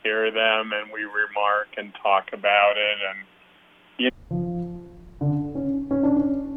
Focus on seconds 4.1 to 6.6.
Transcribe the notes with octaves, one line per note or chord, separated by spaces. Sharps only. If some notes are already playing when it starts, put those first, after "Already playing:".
F3
D3
C#4
C#4
D4
C#4